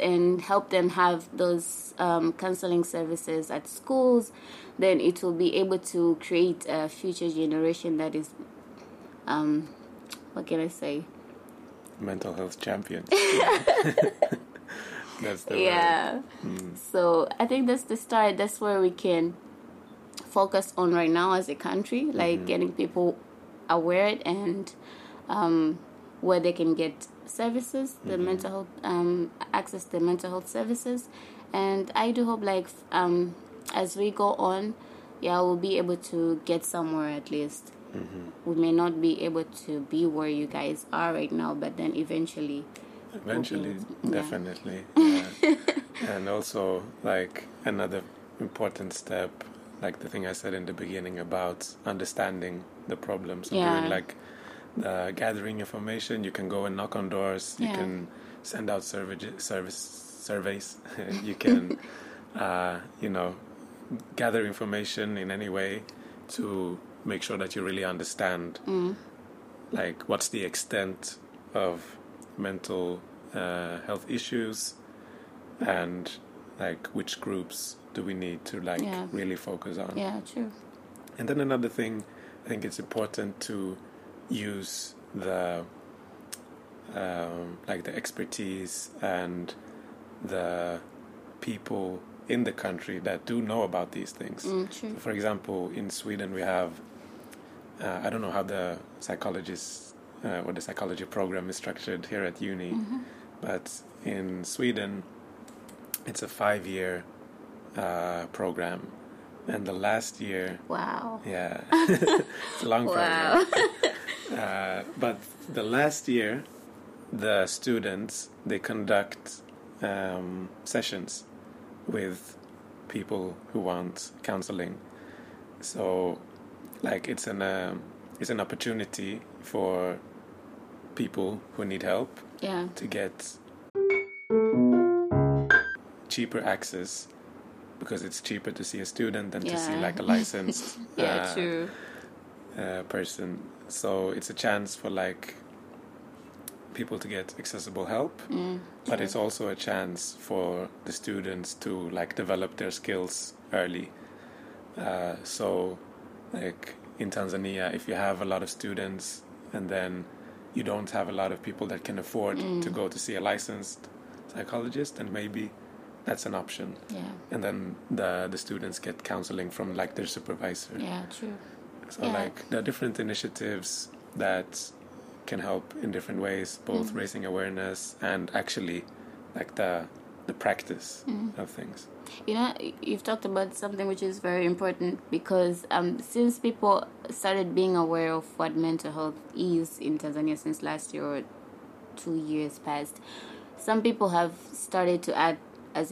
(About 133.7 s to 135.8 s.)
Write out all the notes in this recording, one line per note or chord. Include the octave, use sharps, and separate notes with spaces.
G4
C#7
A3
B2
F4
C#2
G6